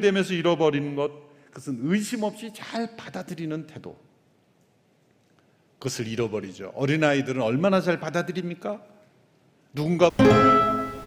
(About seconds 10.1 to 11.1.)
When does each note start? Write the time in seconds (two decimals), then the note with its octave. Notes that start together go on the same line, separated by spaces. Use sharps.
10.19 C4
10.25 G#4
10.30 E5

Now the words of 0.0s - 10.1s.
되면서 잃어버리는 것 그것은 의심 없이 잘 받아들이는 태도. 그것을 잃어버리죠. 어린아이들은 얼마나 잘 받아들입니까? 누군가